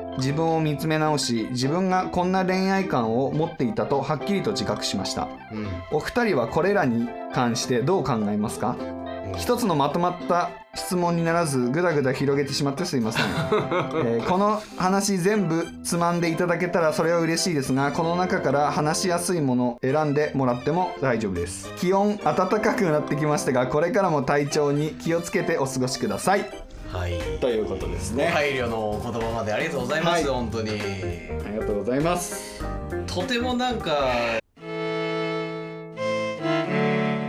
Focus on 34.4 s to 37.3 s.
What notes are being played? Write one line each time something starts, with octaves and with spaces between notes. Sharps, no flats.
E3 A4
A2 C5
D#3 E4 F4
D3 F#3 A3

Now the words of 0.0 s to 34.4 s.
自分を見つめ直し自分がこんな恋愛観を持っていたとはっきりと自覚しました。うん。お二人はこれらに関してどう考えますか？一つのまとまった質問にならずぐだぐだ広げてしまってすいません、えーこの話全部つまんでいただけたらそれは嬉しいですがこの中から話しやすいものを選んでもらっても大丈夫です。気温暖かくなってきましたがこれからも体調に気をつけてお過ごしください。はい。ということですご配慮のお言葉までありがとうございます、はい。本当に。ありがとうございますとてもなんか